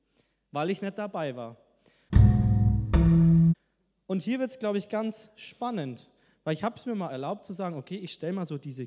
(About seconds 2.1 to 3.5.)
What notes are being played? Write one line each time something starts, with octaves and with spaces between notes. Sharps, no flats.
B1 G#2
E3